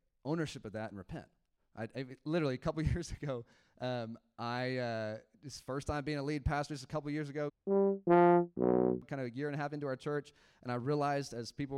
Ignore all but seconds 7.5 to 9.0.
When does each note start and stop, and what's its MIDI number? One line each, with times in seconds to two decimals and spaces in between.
7.67 7.92 55
8.08 8.38 53
8.57 8.93 35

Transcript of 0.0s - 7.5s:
ownership of that and repent. I, I literally a couple years ago, um, I uh, this first time being a lead pastor, just a couple years ago,